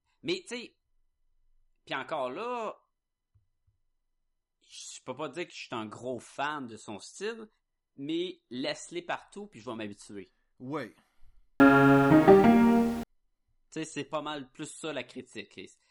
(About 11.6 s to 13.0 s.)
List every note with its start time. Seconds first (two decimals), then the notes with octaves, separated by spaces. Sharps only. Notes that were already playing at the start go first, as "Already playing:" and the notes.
Already playing: C#3 C#4
12.10 D#3 D#4
12.28 G3 G4
12.44 A#3 A#4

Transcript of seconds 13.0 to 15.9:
Tu sais, c'est pas mal plus ça la critique.